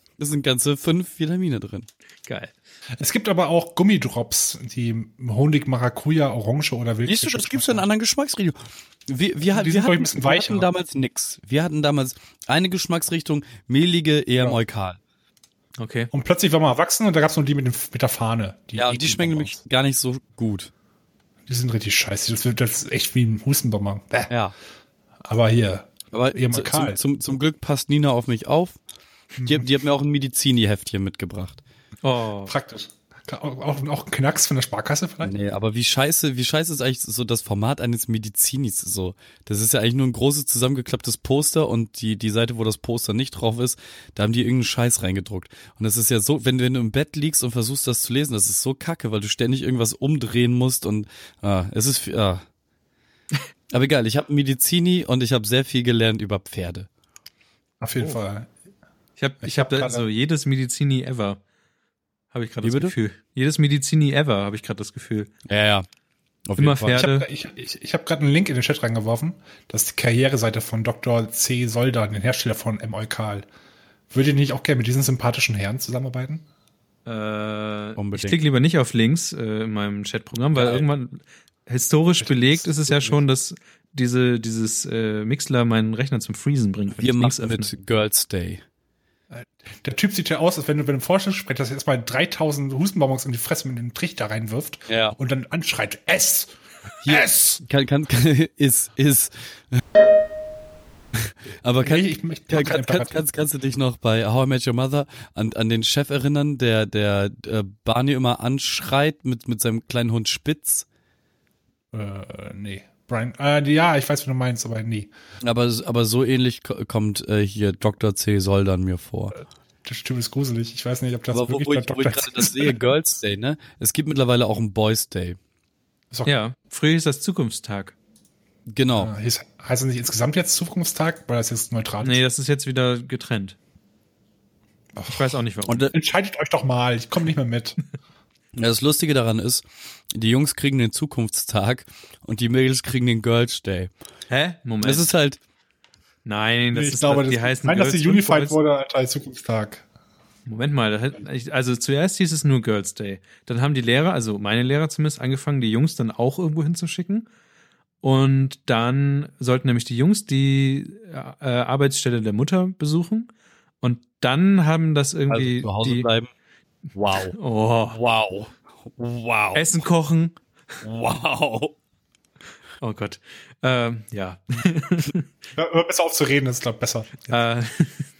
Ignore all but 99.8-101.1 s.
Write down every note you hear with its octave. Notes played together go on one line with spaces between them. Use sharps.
D#5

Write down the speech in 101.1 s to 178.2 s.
Aber kann, Nee, ich- ich- kann, kann, kannst, kannst, kannst du dich noch bei How I Met Your Mother an, an den Chef erinnern, der, der äh, Barney immer anschreit mit, mit seinem kleinen Hund Spitz? Äh, nee. Brian, äh, ja, ich weiß, wie du meinst, aber nee. Aber, aber so ähnlich ko- kommt äh, hier Dr. C. Soldan mir vor. Das stimmt, ist gruselig. Ich weiß nicht, ob das Aber wo, wirklich wo bei ich, wo ich gerade das sehe, Girls Day, ne? Es gibt mittlerweile auch einen Boys Day. Ist auch- Ja, früher ist das Zukunftstag. Genau. Äh, hieß- heißt es nicht insgesamt jetzt Zukunftstag, weil das jetzt neutral Nee, ist? das ist jetzt wieder getrennt. Ich weiß auch nicht warum. Und äh, Entscheidet euch doch mal, ich komme nicht mehr mit. Ja, Das Lustige daran ist, die Jungs kriegen den Zukunftstag und die Mädels kriegen den Girls Day. Hä? Moment. Das ist halt, Nein, das ich ist glaube, die das, heißen nein, dass Girls die und Unified Boys. wurde als Zukunftstag. Moment mal, also zuerst hieß es nur Girls Day. Dann haben die Lehrer, also meine Lehrer zumindest, angefangen, die Jungs dann auch irgendwo hinzuschicken. Und dann sollten nämlich die Jungs die äh, Arbeitsstelle der Mutter besuchen. Und dann haben das also irgendwie zu Hause die bleiben. Wow. oh, Wow. Wow. Essen kochen. Wow. Oh Gott. Ähm, ja. Hör, besser auf zu reden, das ist, glaube ich, besser. Äh,